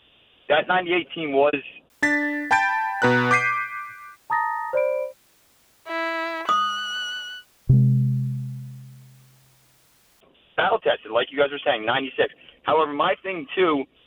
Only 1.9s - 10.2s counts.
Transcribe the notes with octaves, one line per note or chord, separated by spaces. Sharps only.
D4 A6 B6
G5 A5 B5 G6 A6 D7
B2 B4 A#5 F#6
D6 G6 B6 C7 D#7
A5 A#5 D#6 A6 A#6
C5 D5 B5 D7
E4
D#6 F#6
C3 G#3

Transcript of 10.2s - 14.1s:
battle tested, like you guys were saying, '96. However, my thing too